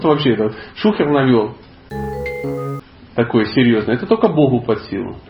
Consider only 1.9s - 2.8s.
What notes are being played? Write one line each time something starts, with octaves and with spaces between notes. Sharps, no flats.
C#2 G#4 A4 G#5
B4
C7
C#3 B4
D#6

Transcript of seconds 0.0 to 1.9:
вообще этот шухер навел